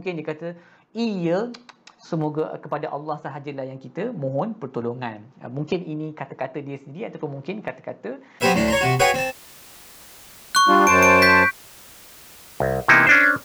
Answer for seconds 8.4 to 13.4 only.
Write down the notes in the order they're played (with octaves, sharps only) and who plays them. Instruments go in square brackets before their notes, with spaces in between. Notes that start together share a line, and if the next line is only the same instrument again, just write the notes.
[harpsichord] F#3 B3 C4 G4 B4 E5
D2 A2 D4
C#5 A#5 C6
C3 F#4
F#4 G#4 B4 C#5 F#5 G5
C4 A5
[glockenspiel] C#6 F#6
[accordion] G3 D4 F4
[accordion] F#2 C5 A5 [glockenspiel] D7
[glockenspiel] D7
G6 B6
[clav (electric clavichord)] C2
C3 E3 A#3 B3 D#4 E4
C#4 D4 C5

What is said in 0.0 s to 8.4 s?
Mungkin dia kata iya semoga kepada Allah sahajalah yang kita mohon pertolongan. Mungkin ini kata-kata dia sendiri ataupun mungkin kata-kata